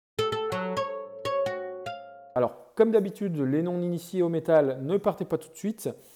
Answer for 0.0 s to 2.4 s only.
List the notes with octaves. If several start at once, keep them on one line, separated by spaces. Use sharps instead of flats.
A4
A4
F#3
C#5
C#5
F#4
F5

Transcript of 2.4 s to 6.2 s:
Alors, comme d'habitude, les non-initiés au métal, ne partez pas tout de suite.